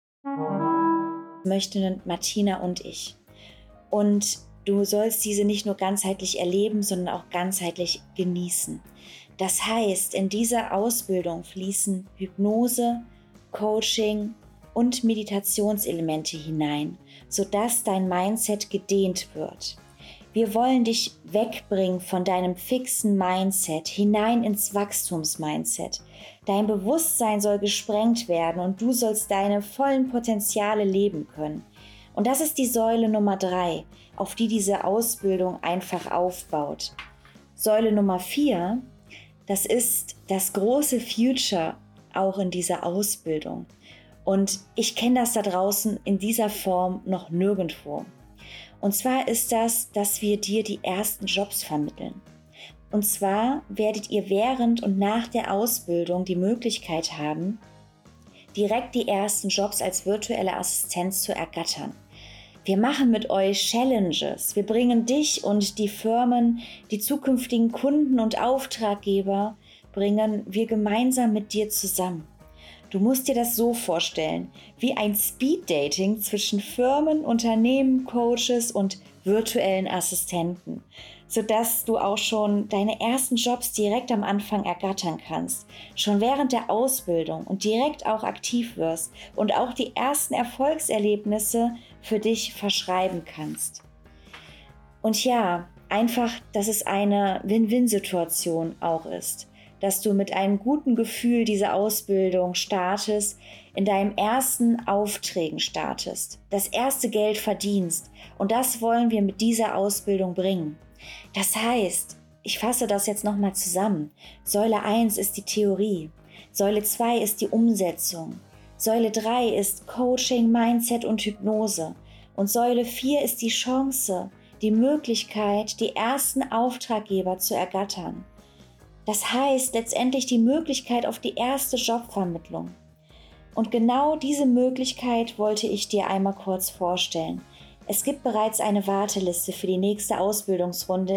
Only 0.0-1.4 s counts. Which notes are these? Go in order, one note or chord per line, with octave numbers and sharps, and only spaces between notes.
C#4
D#3
G3
E4